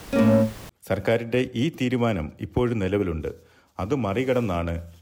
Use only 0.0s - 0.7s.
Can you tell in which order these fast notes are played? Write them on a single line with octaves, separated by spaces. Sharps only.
C#4 A#3 A2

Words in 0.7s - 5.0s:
സർക്കാരിന്റെ ഈ തീരുമാനം ഇപ്പോഴും നിലവിലുണ്ട്. അത് മറികടന്നാണ്